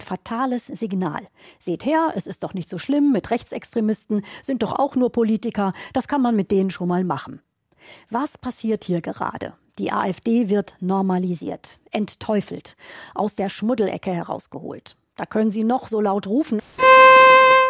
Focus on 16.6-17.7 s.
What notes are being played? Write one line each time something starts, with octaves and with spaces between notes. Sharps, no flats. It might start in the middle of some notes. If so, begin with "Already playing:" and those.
C5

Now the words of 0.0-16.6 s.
fatales Signal. Seht her, es ist doch nicht so schlimm mit Rechtsextremisten, sind doch auch nur Politiker, das kann man mit denen schon mal machen. Was passiert hier gerade? Die AfD wird normalisiert, entteufelt, aus der Schmuddelecke herausgeholt. Da können Sie noch so laut rufen